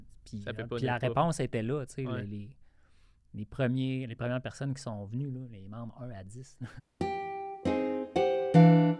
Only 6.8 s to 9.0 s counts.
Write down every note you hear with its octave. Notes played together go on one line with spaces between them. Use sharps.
G4
C4 D#4 G#4
G4 C5 F#5
E3 D4 F5